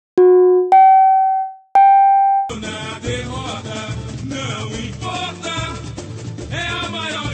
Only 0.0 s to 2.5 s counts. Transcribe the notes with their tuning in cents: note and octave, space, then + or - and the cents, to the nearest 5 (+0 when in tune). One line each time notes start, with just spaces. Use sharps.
F#4 -25
G5 -40
G5 +5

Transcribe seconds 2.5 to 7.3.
ou na derrota, não importa. É a maior